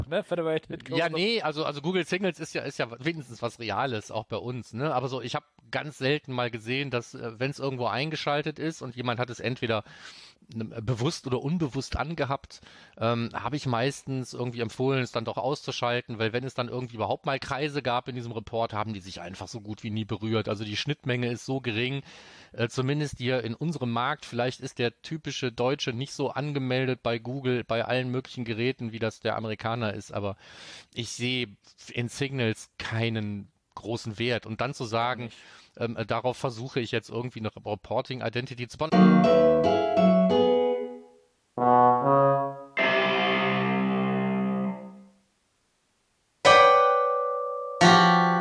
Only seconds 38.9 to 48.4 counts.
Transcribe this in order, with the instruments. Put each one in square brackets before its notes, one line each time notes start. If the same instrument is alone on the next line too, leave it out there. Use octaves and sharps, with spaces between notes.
[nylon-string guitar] D#3 F#3 A#3 D#5 F5
D#2 B4 E5
E4 G#4 F5
F#3 E5
B3 G#4
[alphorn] B2
C#3
[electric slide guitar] G3 G4 C5 E5
[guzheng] B4 F#5 G5 [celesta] C#5 D5 D6
[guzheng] F3 F#4 G4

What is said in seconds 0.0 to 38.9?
ne? Federated Ja, nee, also, also Google Signals ist ja, ist ja wenigstens was Reales, auch bei uns, ne? Aber so, ich habe ganz selten mal gesehen, dass, äh, wenn es irgendwo eingeschaltet ist und jemand hat es entweder bewusst oder unbewusst angehabt, ähm, habe ich meistens irgendwie empfohlen, es dann doch auszuschalten, weil wenn es dann irgendwie überhaupt mal Kreise gab in diesem Report, haben die sich einfach so gut wie nie berührt. Also die Schnittmenge ist so gering, äh, zumindest hier in unserem Markt. Vielleicht ist der typische Deutsche nicht so angemeldet bei Google, bei allen möglichen Geräten, wie das der Amerikaner ist, aber ich sehe in Signals keinen großen Wert. Und dann zu sagen, ähm, darauf versuche ich jetzt irgendwie eine Reporting Identity zu bauen.